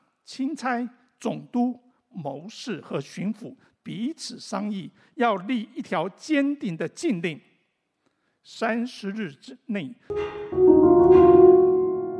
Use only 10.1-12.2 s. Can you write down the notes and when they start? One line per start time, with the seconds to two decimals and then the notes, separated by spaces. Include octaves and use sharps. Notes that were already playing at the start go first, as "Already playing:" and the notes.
Already playing: G#4
10.52 F#4
10.67 D#4
10.83 F4
11.00 F#4
11.15 F4
11.32 F#4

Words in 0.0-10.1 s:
钦差、总督、谋士和巡抚彼此商议，要立一条坚定的禁令：三十日之内